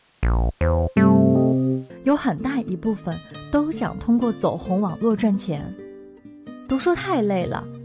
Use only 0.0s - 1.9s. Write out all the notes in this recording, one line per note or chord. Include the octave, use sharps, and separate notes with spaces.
A#1
E2 C5
G2 C3 G3 A3
G4 D#5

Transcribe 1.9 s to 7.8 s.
有很大一部分都想通过走红网络赚钱。读书太累了，